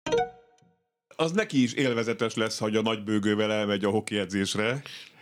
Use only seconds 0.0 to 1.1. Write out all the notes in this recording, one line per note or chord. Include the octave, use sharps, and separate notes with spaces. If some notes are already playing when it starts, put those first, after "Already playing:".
D#4
A#4
F#5